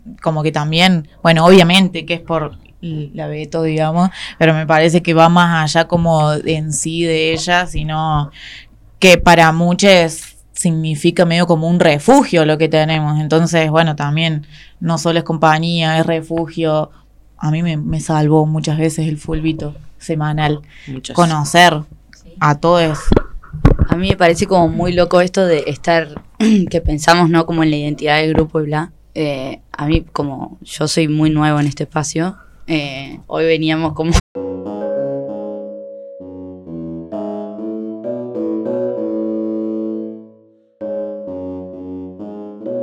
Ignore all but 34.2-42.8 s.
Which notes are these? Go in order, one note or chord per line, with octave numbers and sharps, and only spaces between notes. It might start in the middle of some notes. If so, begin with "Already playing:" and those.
F#2 B4
G#2
C#5
C#3
G#2
F#2
E2
G#2 E5
A2
B2 D5
A2 B4
B2 C#5
B4
B4
A2
G#2 C#5
F#2
F#2
G#2
A2
B2 C#5